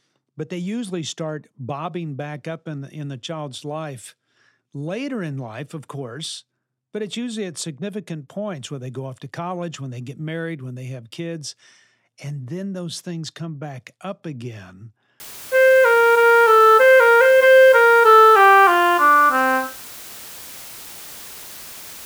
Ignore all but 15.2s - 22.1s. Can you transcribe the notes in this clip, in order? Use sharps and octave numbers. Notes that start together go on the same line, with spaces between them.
C5
A#4
A#4
A4
C5
A#4
C5
C5
A#4
A4
G4
F4
D4
C4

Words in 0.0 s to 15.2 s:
But they usually start bobbing back up in the, in the child's life later in life, of course, but it's usually at significant points where they go off to college, when they get married, when they have kids. And then those things come back up again